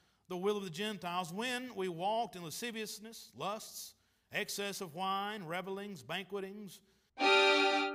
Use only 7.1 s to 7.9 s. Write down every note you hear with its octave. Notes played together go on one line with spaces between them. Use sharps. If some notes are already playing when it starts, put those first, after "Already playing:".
D4 G4 G5 D6 D#6 F6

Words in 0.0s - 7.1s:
the will of the Gentiles when we walked in lasciviousness, lusts, excess of wine, revelings, banquetings,